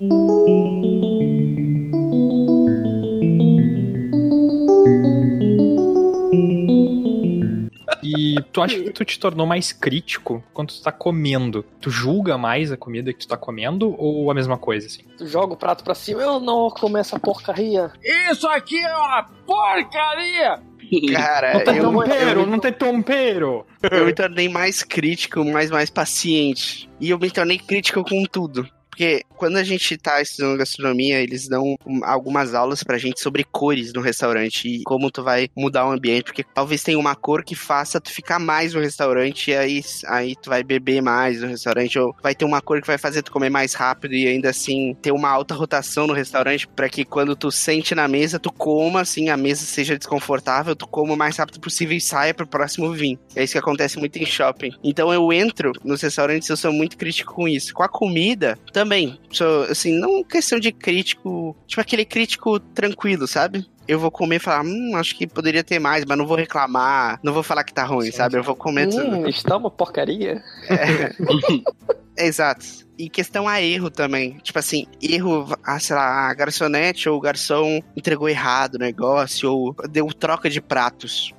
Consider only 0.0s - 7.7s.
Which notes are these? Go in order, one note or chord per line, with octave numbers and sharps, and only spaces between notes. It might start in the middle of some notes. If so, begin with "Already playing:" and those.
Already playing: G3
E4
G#4
F#3
F#3
A3
A3
D3
D3
D3
D3
E4
B3
B3
E4
A2
A3
A3
E3
A#3
B2
G3
B2
D4
D4
D4
G4
B2
C#4
B2
G#3
D4
F#4
F#4
F#4
F3
F3
B3
B3
A3
F3
A2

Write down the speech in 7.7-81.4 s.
E tu acha que tu te tornou mais crítico quando tu tá comendo? Tu julga mais a comida que tu tá comendo ou a mesma coisa, assim? Tu joga o prato pra cima, eu não comer essa porcaria. Isso aqui é uma porcaria! Cara, Não tem eu, tempero, eu, não tem tempero! eu me tornei mais crítico, mais, mais paciente. E eu me tornei crítico com tudo. Porque quando a gente tá estudando gastronomia, eles dão um- algumas aulas pra gente sobre cores no restaurante e como tu vai mudar o ambiente. Porque talvez tenha uma cor que faça tu ficar mais no restaurante e aí, aí tu vai beber mais no restaurante. Ou vai ter uma cor que vai fazer tu comer mais rápido e ainda assim ter uma alta rotação no restaurante pra que quando tu sente na mesa, tu coma, assim, a mesa seja desconfortável, tu coma o mais rápido possível e saia pro próximo vinho. É isso que acontece muito em shopping. Então eu entro nos restaurantes, eu sou muito crítico com isso. Com a comida, também. Sou, assim, não questão de crítico, tipo aquele crítico tranquilo, sabe? Eu vou comer e falar, hum, acho que poderia ter mais, mas não vou reclamar, não vou falar que tá ruim, sabe? Eu vou comer tudo. Hum, está uma porcaria. Exato. E questão a erro também. Tipo assim, erro, ah, sei lá, a garçonete ou o garçom entregou errado o negócio, ou deu troca de pratos.